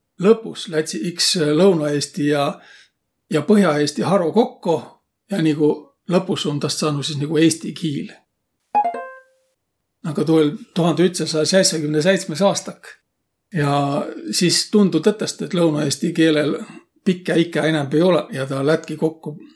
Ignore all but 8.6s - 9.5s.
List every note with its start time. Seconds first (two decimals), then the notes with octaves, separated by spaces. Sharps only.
8.75 G#5
8.84 F5
8.94 C5